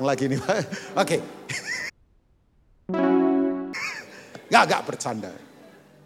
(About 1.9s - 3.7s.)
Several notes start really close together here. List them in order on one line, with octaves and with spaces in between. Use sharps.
F#3 E4 C#4 F#4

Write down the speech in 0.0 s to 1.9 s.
lagi nih Pak. Oke.